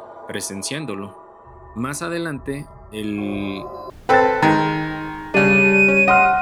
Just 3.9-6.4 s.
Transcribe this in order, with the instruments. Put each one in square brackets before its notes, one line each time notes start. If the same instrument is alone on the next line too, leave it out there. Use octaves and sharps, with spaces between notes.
[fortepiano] C4 A4 B4 [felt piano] G5 A6
[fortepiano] D#3 G#3 [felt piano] A#5
[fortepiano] C#3 D4 [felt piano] G3 [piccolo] D#7
[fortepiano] C#4
[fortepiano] D#5 [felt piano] F#5 C6 F6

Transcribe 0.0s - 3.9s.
presenciándolo. Más adelante, el